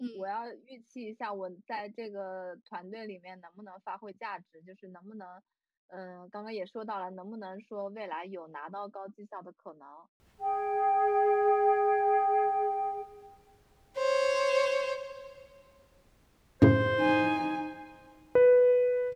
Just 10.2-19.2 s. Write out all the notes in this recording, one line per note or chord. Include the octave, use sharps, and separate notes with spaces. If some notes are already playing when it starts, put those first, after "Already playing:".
G#4 G5
C5 C#5
F#2 A2 C#3 C5
D#4 G#5
B4